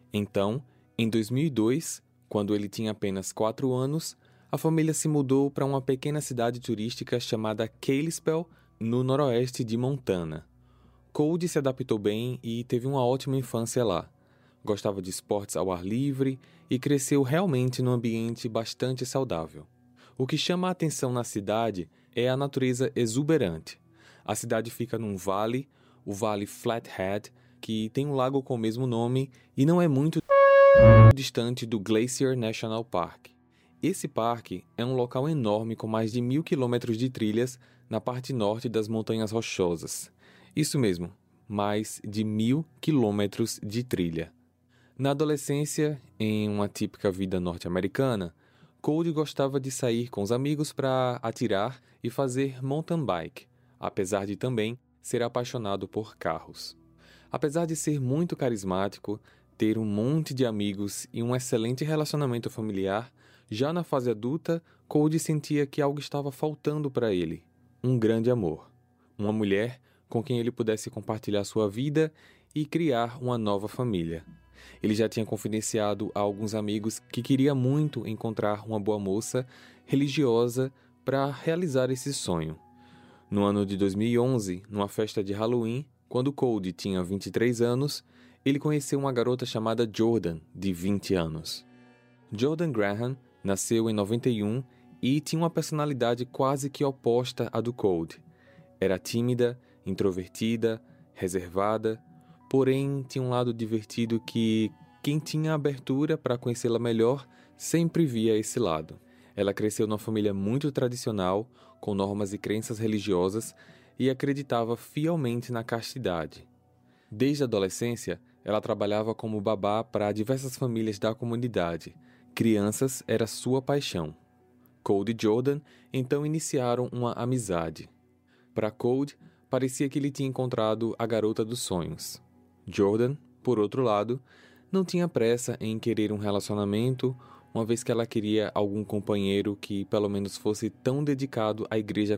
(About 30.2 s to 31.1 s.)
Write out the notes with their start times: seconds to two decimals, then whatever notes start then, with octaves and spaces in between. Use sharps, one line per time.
30.31 C#5
30.77 A#1 A2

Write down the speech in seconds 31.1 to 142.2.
distante do Glacier National Park. Esse parque é um local enorme com mais de mil quilômetros de trilhas na parte norte das Montanhas Rochosas. Isso mesmo, mais de mil quilômetros de trilha. Na adolescência, em uma típica vida norte-americana, Cody gostava de sair com os amigos para atirar e fazer mountain bike, apesar de também ser apaixonado por carros. Apesar de ser muito carismático, ter um monte de amigos e um excelente relacionamento familiar, já na fase adulta, Cody sentia que algo estava faltando para ele: um grande amor. Uma mulher com quem ele pudesse compartilhar sua vida e criar uma nova família. Ele já tinha confidenciado a alguns amigos que queria muito encontrar uma boa moça religiosa para realizar esse sonho. No ano de 2011, numa festa de Halloween, quando Cody tinha 23 anos, ele conheceu uma garota chamada Jordan, de 20 anos. Jordan Graham nasceu em 91 e tinha uma personalidade quase que oposta à do Cody. Era tímida, introvertida, reservada, porém tinha um lado divertido que quem tinha abertura para conhecê-la melhor sempre via esse lado. Ela cresceu numa família muito tradicional, com normas e crenças religiosas, e acreditava fielmente na castidade. Desde a adolescência, ela trabalhava como babá para diversas famílias da comunidade. Crianças era sua paixão. Code e Jordan então iniciaram uma amizade. Para Code, parecia que ele tinha encontrado a garota dos sonhos. Jordan, por outro lado, não tinha pressa em querer um relacionamento, uma vez que ela queria algum companheiro que pelo menos fosse tão dedicado à igreja